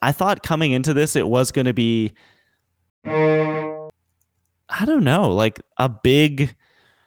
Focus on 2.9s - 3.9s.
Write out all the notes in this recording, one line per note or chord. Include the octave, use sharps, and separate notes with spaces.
D#3